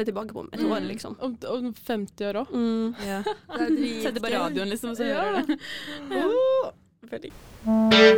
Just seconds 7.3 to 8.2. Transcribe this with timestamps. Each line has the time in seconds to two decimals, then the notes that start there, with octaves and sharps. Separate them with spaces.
7.65 A3
7.92 G3 A4